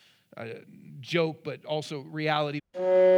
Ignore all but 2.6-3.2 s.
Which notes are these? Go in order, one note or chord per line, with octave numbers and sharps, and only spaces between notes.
F#3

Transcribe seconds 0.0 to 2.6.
a joke, but also reality.